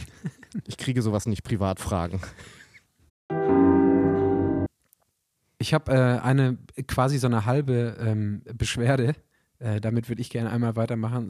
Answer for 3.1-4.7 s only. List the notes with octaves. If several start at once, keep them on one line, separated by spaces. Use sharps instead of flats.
E3 G4
F#2
G3
G1
E3 G4
F#2
F#1